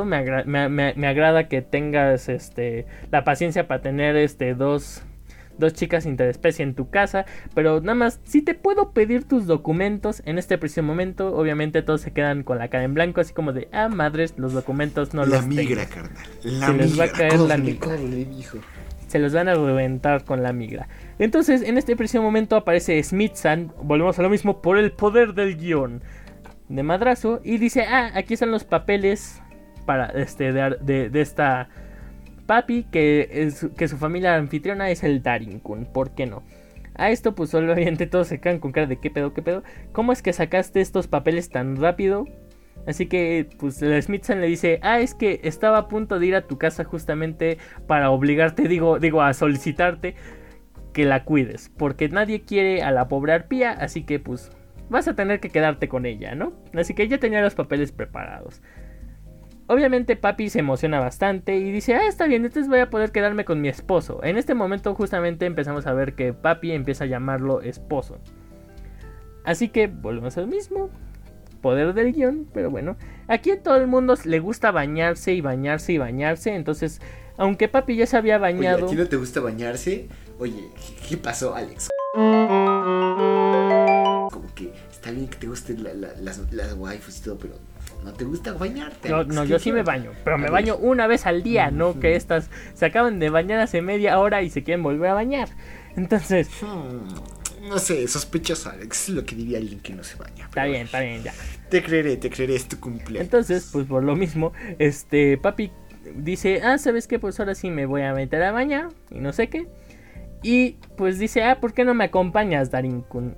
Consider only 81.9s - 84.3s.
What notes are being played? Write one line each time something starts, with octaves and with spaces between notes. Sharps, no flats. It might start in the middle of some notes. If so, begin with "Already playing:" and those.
Already playing: C#5
C6
A3 C6
F5
G3 A#5
D#6
F#3 D#6
A#5
G3 A4
A5
C5
E5
G5
B5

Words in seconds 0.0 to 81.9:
Me, me, agrada que tengas este, la paciencia para tener este, dos, dos chicas interespecie en tu casa. Pero nada más, si te puedo pedir tus documentos en este preciso momento, obviamente todos se quedan con la cara en blanco, así como de, ah, madres, los documentos no la los migra, carnal. La se les va a caer la migra se los van a reventar con la migra. Entonces, en este preciso momento aparece Smithson, volvemos a lo mismo, por el poder del guion de madrazo, y dice, ah, aquí están los papeles para este, de, de, esta papi, que, es, que su familia anfitriona es el Darinkun, ¿por qué no? A esto, pues obviamente todos se quedan con cara de qué pedo, qué pedo. ¿Cómo es que sacaste estos papeles tan rápido? Así que, pues, el Smithson le dice, ah, es que estaba a punto de ir a tu casa justamente para obligarte, digo, digo, a solicitarte que la cuides, porque nadie quiere a la pobre arpía, así que, pues, vas a tener que quedarte con ella, ¿no? Así que ya tenía los papeles preparados. Obviamente papi se emociona bastante y dice, ah, está bien, entonces voy a poder quedarme con mi esposo. En este momento justamente empezamos a ver que papi empieza a llamarlo esposo. Así que volvemos al mismo poder del guion, pero bueno, aquí a todo el mundo le gusta bañarse y bañarse y bañarse, entonces, aunque papi ya se había bañado... Oye, ¿A ti no te gusta bañarse? Oye, ¿qué pasó, Alex?